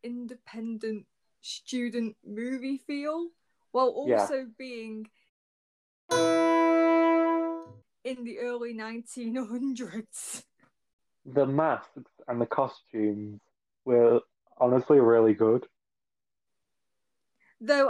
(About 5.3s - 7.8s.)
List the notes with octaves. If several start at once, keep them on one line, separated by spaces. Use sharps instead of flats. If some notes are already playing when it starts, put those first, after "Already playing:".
E4 B4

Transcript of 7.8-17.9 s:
in the early 1900s. The masks and the costumes were honestly really good. Though